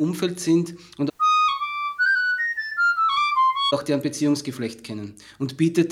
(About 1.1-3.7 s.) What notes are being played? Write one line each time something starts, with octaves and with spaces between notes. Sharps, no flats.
D#6
C#6
D6
F#6
G6
F#6
A#6
A6
F6
E6
C#6
D6
C6
C#6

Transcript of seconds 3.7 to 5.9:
auch deren Beziehungsgeflecht kennen. Und bietet